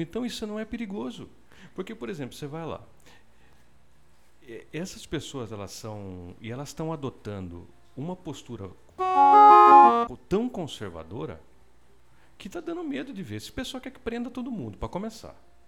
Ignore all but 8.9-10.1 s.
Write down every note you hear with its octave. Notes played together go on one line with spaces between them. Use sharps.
F#4
C#4
G#4
F4
C#4
A#3